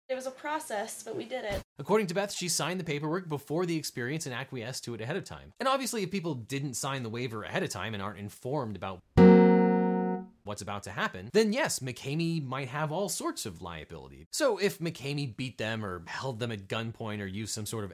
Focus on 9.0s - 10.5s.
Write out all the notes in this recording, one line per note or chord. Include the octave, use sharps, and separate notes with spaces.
F#3 A#3 C4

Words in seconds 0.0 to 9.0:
It was a process, but we did it. According to Beth, she signed the paperwork before the experience and acquiesced to it ahead of time. And obviously, if people didn't sign the waiver ahead of time and aren't informed about